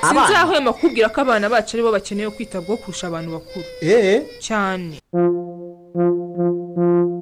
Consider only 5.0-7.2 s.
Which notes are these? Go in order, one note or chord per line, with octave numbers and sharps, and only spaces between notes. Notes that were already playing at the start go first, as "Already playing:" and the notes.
F3
F3
F3
F3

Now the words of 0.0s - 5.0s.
Sinzahwema kubwira ko abana bacu ari bo bakeneye kwitabwaho kurusha abantu bakuru. Eee cyane.